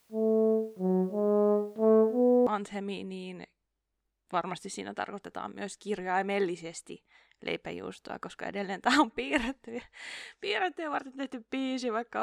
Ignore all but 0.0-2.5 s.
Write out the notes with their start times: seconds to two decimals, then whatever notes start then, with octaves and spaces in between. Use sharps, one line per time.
0.12 A3
0.79 F#3
1.12 G#3
1.78 A3
2.12 B3